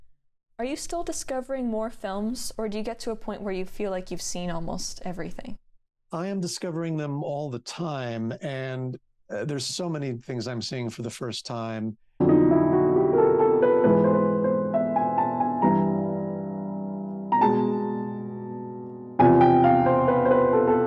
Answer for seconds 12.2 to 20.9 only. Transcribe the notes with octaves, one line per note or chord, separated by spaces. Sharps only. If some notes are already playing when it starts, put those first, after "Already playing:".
Already playing: F2 D3 F#3
D#4
E4
F#4
G4
A#4
A4
A4
B4
G#2 E3 G#3 B4
C5
B4
C5
E5
G#5
A5
G#5
G2 E3 G3 A#5
A#5
B2 G#3 A5
E2 C3 F3 G#5
G5
F5
C5
B4
C5
B4
A4
A4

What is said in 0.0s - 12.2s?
are you still discovering more films or do you get to a point where you feel like you've seen almost everything I am discovering them all the time. And uh, there's so many things I'm seeing for the first time